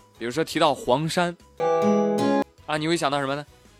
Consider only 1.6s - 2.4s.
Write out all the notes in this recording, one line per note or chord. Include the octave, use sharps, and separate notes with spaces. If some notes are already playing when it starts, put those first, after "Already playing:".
Already playing: E3 G4
G#3
C#4 F4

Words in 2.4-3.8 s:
啊，你会想到什么呢？